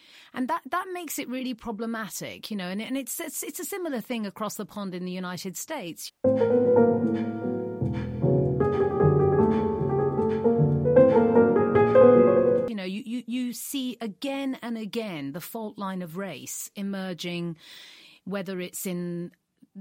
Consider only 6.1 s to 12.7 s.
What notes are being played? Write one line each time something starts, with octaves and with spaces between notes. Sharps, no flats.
A1 C4 C5
A#4
B3 B4
A2 F#3 B4
A#3 A#4
A2
F#3 B3
E1
E2 C#3 F#3 B3
F#1 G#4
G4
G#4
G4
F#2 D3 G#4
G4
G#4
D#2 A3 A4
G#4
C#3 F3 G4
G4
G#4
G#4
F#1 A3 A4
A#3 A#4
F2 D3 F#3
B4
A2 C4 C5
A4
A#3 A#4
F#3 A#3 D4 A#4
G#4
A#1 G#4
C5
B3 B4
A#2 F#3 B3
C#5
C5
B4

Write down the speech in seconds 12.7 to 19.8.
You know, you, you, you see again and again the fault line of race emerging, whether it's in